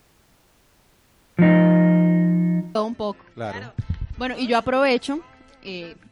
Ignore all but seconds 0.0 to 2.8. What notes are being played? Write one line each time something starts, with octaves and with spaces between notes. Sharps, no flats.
F3 D#4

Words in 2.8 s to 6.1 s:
todo un poco. Claro. Bueno, y yo aprovecho eh,